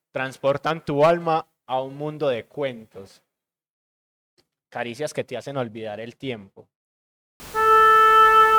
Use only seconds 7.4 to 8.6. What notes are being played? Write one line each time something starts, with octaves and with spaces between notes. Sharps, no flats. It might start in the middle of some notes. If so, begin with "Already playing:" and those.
A4